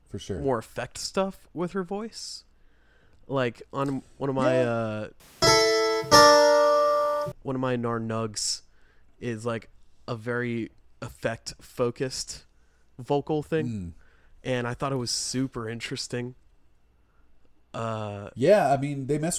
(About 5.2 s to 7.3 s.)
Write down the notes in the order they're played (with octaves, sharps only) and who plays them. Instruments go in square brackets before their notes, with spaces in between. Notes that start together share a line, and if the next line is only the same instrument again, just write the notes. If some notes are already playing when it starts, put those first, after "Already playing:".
[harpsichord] E4 A4
D4 A#4 A5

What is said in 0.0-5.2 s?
For sure. more effect stuff with her voice. Like on one of my Yeah. uh,